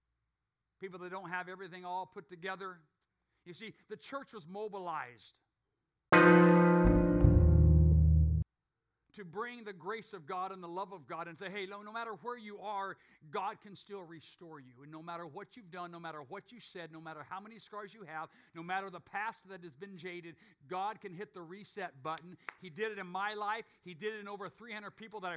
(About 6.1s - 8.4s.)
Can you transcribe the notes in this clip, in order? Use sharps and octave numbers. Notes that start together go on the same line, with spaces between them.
F3 D#4 B4
G#1 C4 D4
D#2 A2 D#3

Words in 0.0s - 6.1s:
people that don't have everything all put together. You see, the church was mobilized